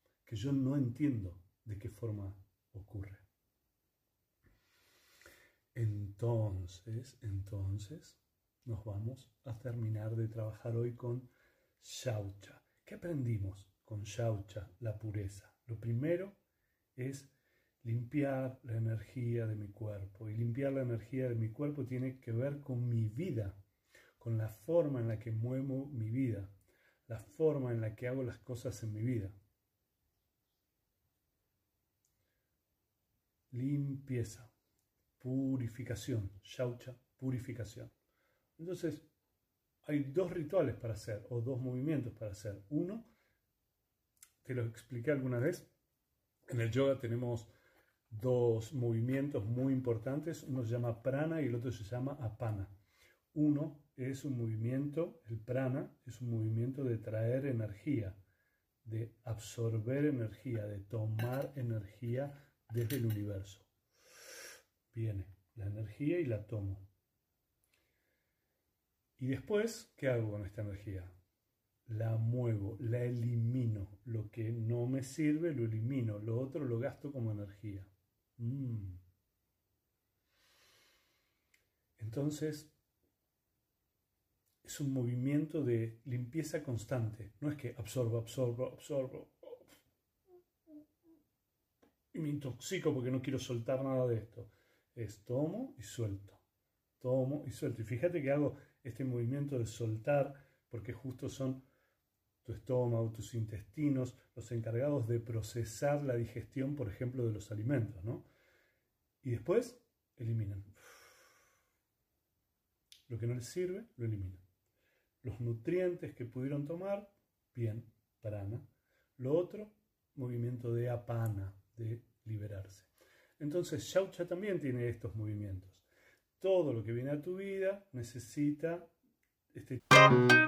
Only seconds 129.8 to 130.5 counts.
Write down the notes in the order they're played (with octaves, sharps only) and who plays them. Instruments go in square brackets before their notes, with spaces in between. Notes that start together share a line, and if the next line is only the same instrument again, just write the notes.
[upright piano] C#3 [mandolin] G4 C5 D#5
[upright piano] B2
[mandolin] D#4